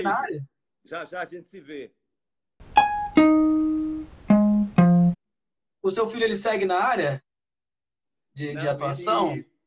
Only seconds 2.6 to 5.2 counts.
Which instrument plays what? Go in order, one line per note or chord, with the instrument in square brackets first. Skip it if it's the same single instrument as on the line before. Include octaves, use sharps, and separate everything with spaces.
[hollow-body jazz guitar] G#5
D#4
G#3
F3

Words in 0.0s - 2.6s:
na área? Já, já a gente se vê.